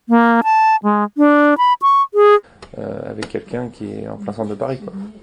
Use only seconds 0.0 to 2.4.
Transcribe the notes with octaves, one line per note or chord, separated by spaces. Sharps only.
A#3
A5
G#3
D4
B5
C#6
G#4